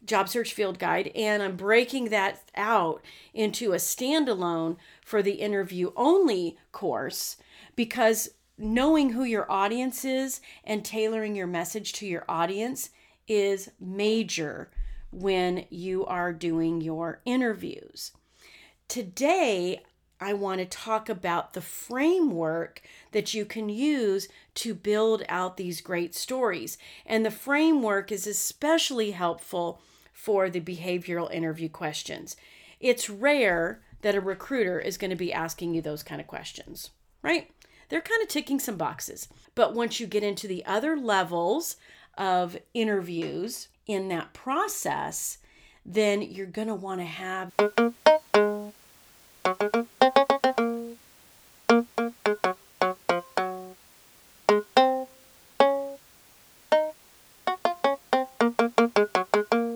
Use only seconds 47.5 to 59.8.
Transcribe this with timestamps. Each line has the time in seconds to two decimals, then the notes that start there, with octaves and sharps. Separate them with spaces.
47.59 G#3
47.78 A#3
48.06 D#4
48.34 G#3
49.45 F#3
49.60 G#3
49.74 A#3
50.02 C4
50.16 C#4
50.30 C#4
50.44 C4
50.58 A#3
51.69 A#3
51.98 A#3
52.26 G#3
52.44 F#3
52.82 F#3
53.09 F3
53.37 F#3
54.49 G#3
54.77 C4
55.60 C#4
56.72 D#4
57.47 F#4
57.65 F4
57.84 C#4
58.13 C4
58.41 A#3
58.59 A#3
58.78 A#3
58.96 G#3
59.15 F#3
59.34 G#3
59.52 A#3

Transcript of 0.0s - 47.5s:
Job Search Field Guide, and I'm breaking that out into a standalone for the interview only course because knowing who your audience is and tailoring your message to your audience is major when you are doing your interviews. Today, I want to talk about the framework that you can use to build out these great stories. And the framework is especially helpful for the behavioral interview questions. It's rare that a recruiter is going to be asking you those kind of questions, right? They're kind of ticking some boxes. But once you get into the other levels of interviews in that process, then you're going to want to have